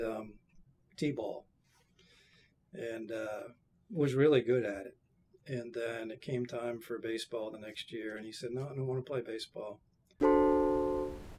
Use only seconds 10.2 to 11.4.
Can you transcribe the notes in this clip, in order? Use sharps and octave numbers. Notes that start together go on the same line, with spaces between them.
D4 F#4 A4 C5 A5 C6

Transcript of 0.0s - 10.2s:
um, t-ball and uh, was really good at it. And then it came time for baseball the next year, and he said, "No, I don't want to play baseball.